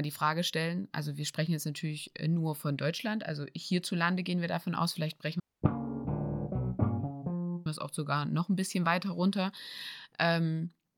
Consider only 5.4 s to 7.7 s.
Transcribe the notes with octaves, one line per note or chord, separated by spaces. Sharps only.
D2 C#3 A#3
D1 C#2 D3
B1 F#3
G2 A#2 A#3 C#4
C#3
F3